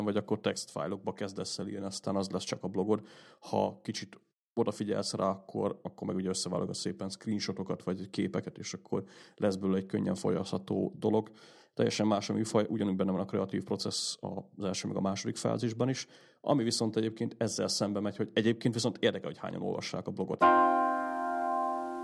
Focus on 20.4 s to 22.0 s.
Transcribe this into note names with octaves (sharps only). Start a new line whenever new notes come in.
C4 D#4 F4 G5